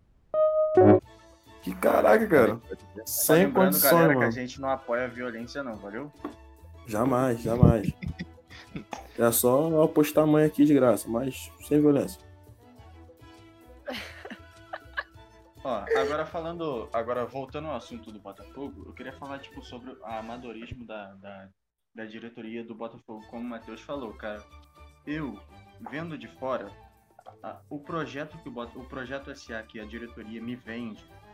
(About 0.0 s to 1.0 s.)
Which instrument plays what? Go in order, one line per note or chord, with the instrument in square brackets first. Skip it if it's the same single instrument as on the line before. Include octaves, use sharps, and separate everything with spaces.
[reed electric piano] D#5
[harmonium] G#2 [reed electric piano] F#4 C#5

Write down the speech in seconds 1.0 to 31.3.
Que caraca, cara. Só Sem condições, galera, que a mano. gente não apoia a violência, não, valeu? Jamais, jamais. É só apostar a mãe aqui de graça, mas sem violência. Ó, agora falando, agora voltando ao assunto do Botafogo, eu queria falar, tipo, sobre o amadorismo da, da, da diretoria do Botafogo, como o Matheus falou, cara. Eu, vendo de fora, a- o projeto que o, o projeto SA que a diretoria me vende,